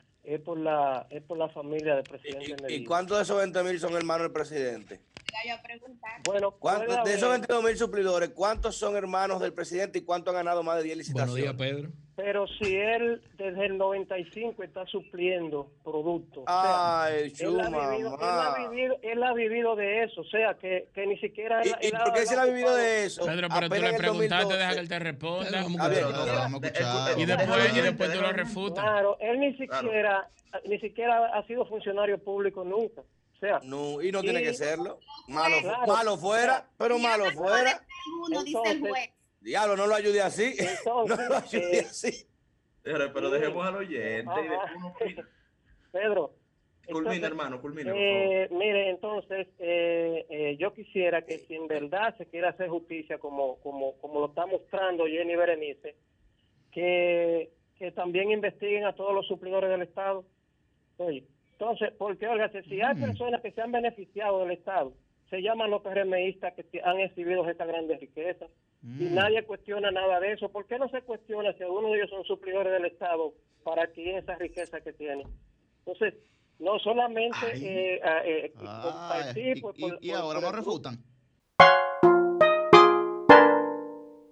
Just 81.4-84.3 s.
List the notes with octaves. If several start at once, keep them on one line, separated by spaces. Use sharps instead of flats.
C#5 F5 F#5 G#5 C6 C#6
F4
D#5
F4 G#4 C6 D6 D#6
D4 A#4 B4 G#5 A5 C6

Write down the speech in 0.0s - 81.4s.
es por la es por la familia del presidente ¿Y cuántos de esos 20 mil son hermanos del presidente? Bueno, ¿Cuántos- puede de esos haber, 22 mil suplidores, ¿cuántos son hermanos del presidente y cuántos han ganado más de 10 Buenos licitaciones? días, Pedro. Pero si él desde el 95 está supliendo productos. o sea, Ay, él, chuma, ha vivido, él, ha vivido, él ha vivido de eso, o sea, que, que ni siquiera... él- ¿Y, y él por qué se le ha vivido de eso? Pedro, pero tú Apenas le en el preguntaste, 2012. deja que él te responda. Y después, y después tú lo refutas. Claro, él ni siquiera, ni siquiera ha sido funcionario público nunca. O sea, No, y no tiene Y- que serlo. Malo, Claro. malo fuera, pero malo fuera. Uno dice el Entonces- juez. Diablo, no lo ayude así. Entonces, no lo ayude eh, así. Pero, pero dejemos al oyente y. Pedro. Culmina, entonces, hermano, culmina. Eh, mire, entonces, eh, eh, yo quisiera que si en verdad se quiere hacer justicia como, como, como lo está mostrando Jenny Berenice, que, que también investiguen a todos los suplidores del Estado. Oye, entonces, porque, oiga, si hay Mm. personas que se han beneficiado del Estado, se llaman los PRMistas que han exhibido esta grande riqueza. Y Mm. nadie cuestiona nada de eso. ¿Por qué no se cuestiona si algunos de ellos son suplidores del Estado para adquirir esa riqueza que tienen? Entonces, no solamente eh, eh, compartir y- por, y- por- y ahora por grupo- refutan.